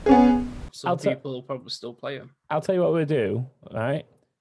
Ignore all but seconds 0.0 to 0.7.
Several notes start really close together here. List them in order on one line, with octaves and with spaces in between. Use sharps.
G#4 C#4 B3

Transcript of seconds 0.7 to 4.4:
Some I'll te- people will probably still play them. I'll tell you what we'll do, right?